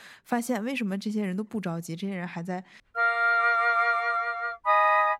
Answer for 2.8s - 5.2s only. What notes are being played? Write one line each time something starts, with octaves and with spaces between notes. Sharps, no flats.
A#4 F5 D6 F6
D#5 G#5 B5 D#6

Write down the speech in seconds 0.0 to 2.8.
发现为什么这些人都不着急，这些人还在